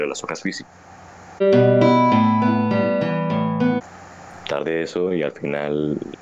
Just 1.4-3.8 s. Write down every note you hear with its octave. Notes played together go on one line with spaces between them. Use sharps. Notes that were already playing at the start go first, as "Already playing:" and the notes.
Already playing: G3
B2
E4
A2
B3
G3
E3
A2
B3